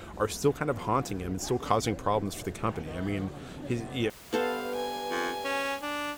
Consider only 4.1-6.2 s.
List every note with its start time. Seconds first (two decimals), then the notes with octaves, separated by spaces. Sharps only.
4.33 G2 B3 A4 C5 F5
4.75 G#5
5.09 F2
5.45 C#4
5.82 D4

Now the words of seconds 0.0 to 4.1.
are still kind of haunting him and still causing problems for the company. I mean, he's, you